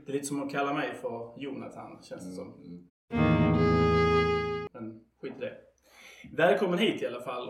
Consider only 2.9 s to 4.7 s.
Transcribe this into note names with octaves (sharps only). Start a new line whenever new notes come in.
E2 A2 D#3 A#3
G#4